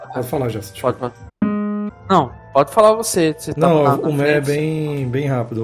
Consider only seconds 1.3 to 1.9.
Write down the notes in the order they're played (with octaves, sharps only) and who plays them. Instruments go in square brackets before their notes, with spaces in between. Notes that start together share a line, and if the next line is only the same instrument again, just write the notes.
[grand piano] G#3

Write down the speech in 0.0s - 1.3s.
Pode falar, já. Pode, pode.